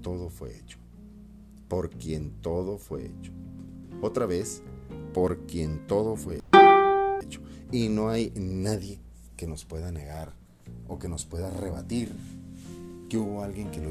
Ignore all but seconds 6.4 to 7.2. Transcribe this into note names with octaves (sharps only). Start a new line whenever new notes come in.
G4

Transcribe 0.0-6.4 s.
todo fue hecho, por quien todo fue hecho. Otra vez, por quien todo fue